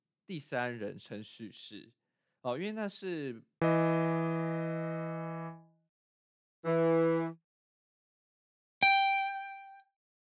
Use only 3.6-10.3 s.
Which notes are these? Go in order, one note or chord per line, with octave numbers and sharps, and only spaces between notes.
E3 D#5
E3
G5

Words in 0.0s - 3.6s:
第三人称叙事哦、因为那是